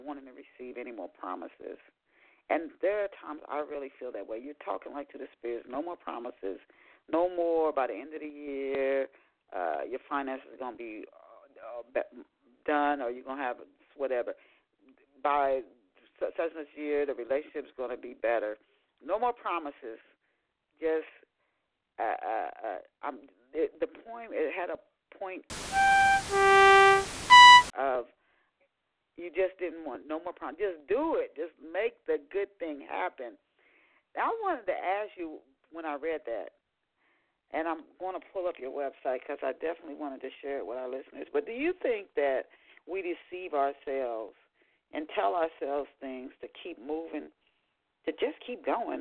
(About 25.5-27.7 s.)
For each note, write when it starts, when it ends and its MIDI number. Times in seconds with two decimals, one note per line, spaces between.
25.74 26.17 79
26.31 27.01 67
27.31 27.58 83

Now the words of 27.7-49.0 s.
of you just didn't want no more promises. Just do it. Just make the good thing happen. I wanted to ask you when I read that, and I'm going to pull up your website because I definitely wanted to share it with our listeners. But do you think that we deceive ourselves and tell ourselves things to keep moving, to just keep going